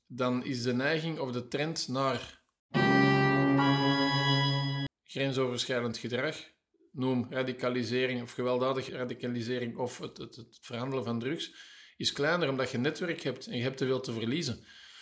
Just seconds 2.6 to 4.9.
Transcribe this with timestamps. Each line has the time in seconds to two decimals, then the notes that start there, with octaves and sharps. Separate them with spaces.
2.74 F#1 C#2 F#2 C#3 G4
3.58 G#5 B5 C#6 F6 G#6